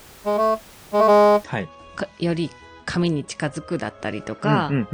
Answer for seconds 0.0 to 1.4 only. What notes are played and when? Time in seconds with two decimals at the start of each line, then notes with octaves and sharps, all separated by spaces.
0.26 G#3
0.37 A3
0.93 G#3
1.00 A3
1.07 G#3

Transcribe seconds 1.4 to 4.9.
はい。かより神に近づくだったりとか、